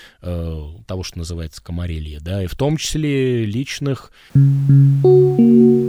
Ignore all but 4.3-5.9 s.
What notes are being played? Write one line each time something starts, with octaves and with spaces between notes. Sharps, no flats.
C#3
C#3
F#4
A#3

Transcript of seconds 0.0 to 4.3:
э, того, что называется комарелье, да, и в том числе личных,